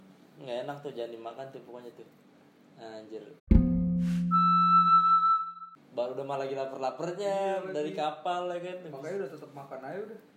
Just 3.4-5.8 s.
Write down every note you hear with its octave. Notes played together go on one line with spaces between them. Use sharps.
F3 B3
E6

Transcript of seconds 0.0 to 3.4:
nggak enak tuh jangan dimakan tuh pokoknya tuh. Anjir.